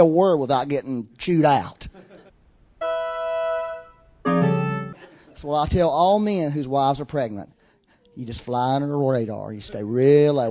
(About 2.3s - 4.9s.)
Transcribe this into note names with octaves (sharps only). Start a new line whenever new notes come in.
B4 E5
F3 C4 D#4 G#4 D5
C#3 G3 A4